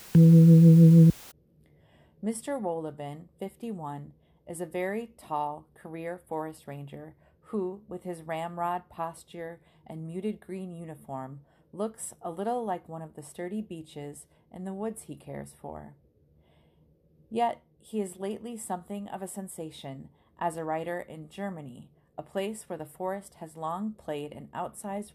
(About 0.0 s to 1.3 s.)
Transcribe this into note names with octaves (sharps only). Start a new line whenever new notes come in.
E3